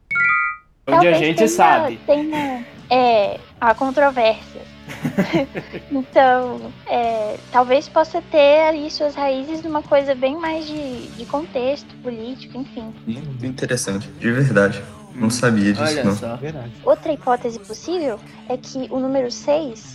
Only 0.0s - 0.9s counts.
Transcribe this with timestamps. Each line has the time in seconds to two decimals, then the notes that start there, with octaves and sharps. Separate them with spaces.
0.11 C#7
0.15 F6
0.20 B6
0.24 D7
0.29 D#6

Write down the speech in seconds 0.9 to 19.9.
onde a gente tenha- sabe. tenha- é, há controvérsias. então, é, talvez possa ter ali suas raízes numa coisa bem mais de, de contexto político, enfim. Muito interessante, de verdade. Não sabia disso, Olha não. só. Verdade. Outra hipótese possível é que o número 6,